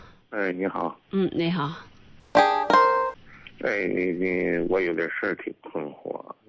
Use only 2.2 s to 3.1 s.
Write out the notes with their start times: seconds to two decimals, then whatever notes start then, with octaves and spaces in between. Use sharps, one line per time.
2.35 D4 G4 G#4
2.70 A#4 C5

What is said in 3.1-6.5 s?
哎，你你我有点事儿挺困惑，